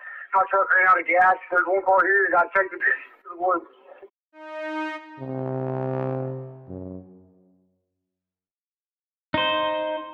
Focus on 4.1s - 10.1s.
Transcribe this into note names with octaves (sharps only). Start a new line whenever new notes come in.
D#4
C3
F#2
D#4 C5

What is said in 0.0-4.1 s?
My truck ran out of gas. There's one car here. I checked it to the woods.